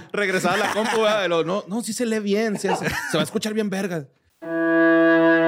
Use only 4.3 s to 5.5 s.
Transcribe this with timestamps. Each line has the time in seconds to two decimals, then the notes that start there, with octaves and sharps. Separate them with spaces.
4.47 E3